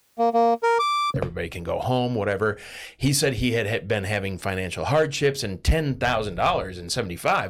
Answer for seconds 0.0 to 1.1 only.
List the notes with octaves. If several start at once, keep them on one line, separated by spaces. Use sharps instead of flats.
A#3
A#3
A#4
D6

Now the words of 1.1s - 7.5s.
Everybody can go home. Whatever. He said he had been having financial hardships, and ten thousand dollars in seventy five